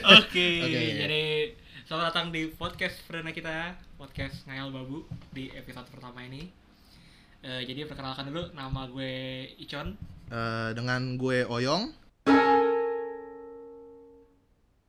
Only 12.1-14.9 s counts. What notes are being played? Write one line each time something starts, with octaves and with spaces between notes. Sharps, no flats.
C#4 A4 A#4 G#5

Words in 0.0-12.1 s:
Oke. Oke. Jadi selamat datang di podcast perdana kita, podcast Ngayal Babu di episode pertama ini. Eh, jadi perkenalkan dulu nama gue Icon. Eh, dengan gue Oyong.